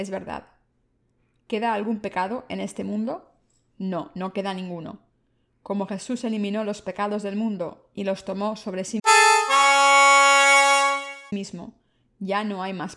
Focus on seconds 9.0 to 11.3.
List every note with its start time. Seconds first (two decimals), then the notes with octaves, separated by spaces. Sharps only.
9.07 G#4 A4
9.50 C#4 C#5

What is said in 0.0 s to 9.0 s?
es verdad. ¿Queda algún pecado en este mundo? No, no queda ninguno. Como Jesús eliminó los pecados del mundo y los tomó sobre sí